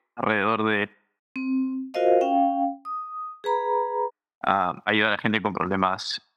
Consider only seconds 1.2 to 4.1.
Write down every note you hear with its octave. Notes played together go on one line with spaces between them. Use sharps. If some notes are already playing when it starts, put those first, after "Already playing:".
C4
F4 F#4 A#4 C5 D#5 F5
C#4 F5 G5
D#6
G#4 B4 A#5 B5